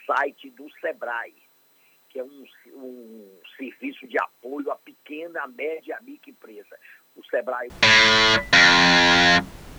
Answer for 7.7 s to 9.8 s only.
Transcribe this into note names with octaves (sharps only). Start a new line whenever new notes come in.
A2
F2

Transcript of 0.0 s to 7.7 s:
site do SEBRAE, que é um, um serviço de apoio à pequena, média e microempresa. O SEBRAE